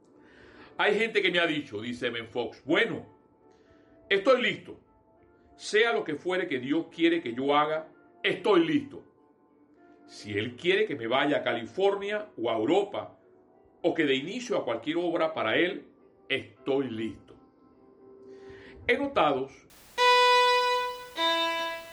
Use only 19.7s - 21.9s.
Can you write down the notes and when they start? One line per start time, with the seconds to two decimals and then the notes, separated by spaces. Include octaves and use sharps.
19.98 B4
21.16 E4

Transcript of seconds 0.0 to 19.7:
Hay gente que me ha dicho, dice Ben Fox, bueno, estoy listo. Sea lo que fuere que Dios quiere que yo haga, estoy listo. Si Él quiere que me vaya a California o a Europa o que de inicio a cualquier obra para Él, estoy listo. He notado